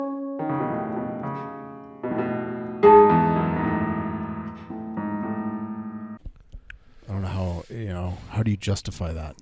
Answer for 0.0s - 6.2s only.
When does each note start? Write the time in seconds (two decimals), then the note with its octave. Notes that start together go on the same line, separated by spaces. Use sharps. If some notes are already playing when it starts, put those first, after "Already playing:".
Already playing: C#4 C#5
0.39 D#3
0.49 C#3
0.60 B2
0.70 A2
0.96 B2
1.23 C#3
2.03 B2
2.11 A2
2.18 B2
2.83 G#2 G#4 D#5 A5
3.10 E2
3.36 F#2
3.56 G#2
3.64 A2
4.70 A2
4.97 G#2
5.23 A2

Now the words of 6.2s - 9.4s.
I don't know how you know. How do you justify that?